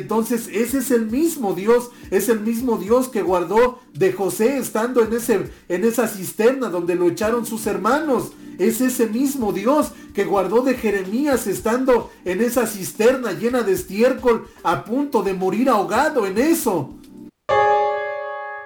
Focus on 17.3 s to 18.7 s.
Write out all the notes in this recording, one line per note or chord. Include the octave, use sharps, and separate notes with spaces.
G#4 C#5 D5